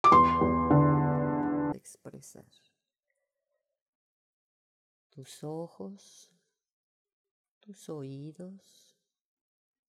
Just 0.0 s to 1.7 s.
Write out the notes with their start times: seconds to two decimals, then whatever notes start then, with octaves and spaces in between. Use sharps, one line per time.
0.04 D6
0.11 E2 C6
0.41 E2
0.70 D3